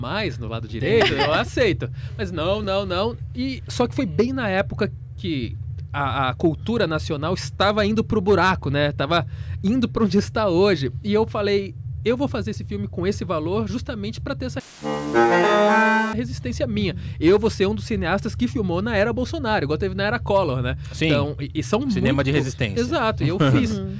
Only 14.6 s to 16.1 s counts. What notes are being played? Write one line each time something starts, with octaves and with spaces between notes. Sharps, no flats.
D2
A#2
F3
G#3
A3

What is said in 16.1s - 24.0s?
resistência minha. Eu vou ser um dos cineastas que filmou na era Bolsonaro, igual teve na era Collor, né? Sim. Então, e, e são Cinema de muito- resistência. Exato, e eu fiz.